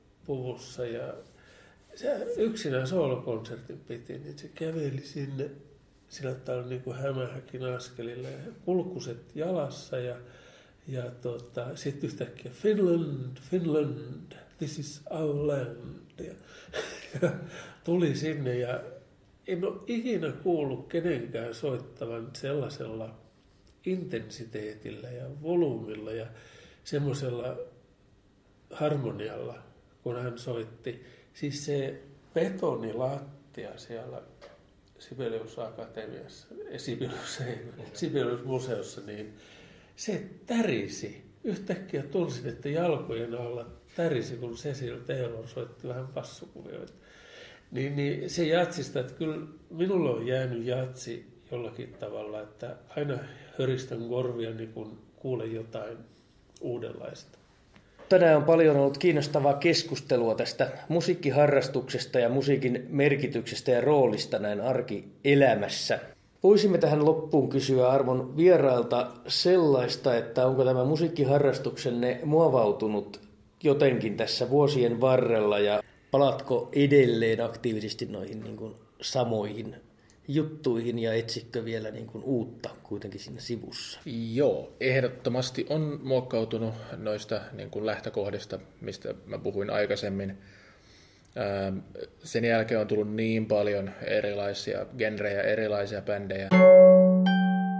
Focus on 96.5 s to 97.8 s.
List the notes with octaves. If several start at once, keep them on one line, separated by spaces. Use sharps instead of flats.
F#3 A4 C#5 C7
G5